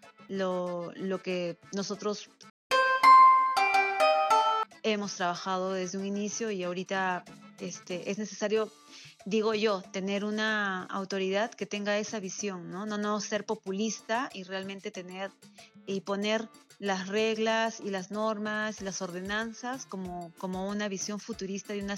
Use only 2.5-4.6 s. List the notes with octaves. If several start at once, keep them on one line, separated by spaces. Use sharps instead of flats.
C5
C6
G4
G4
D#5
A4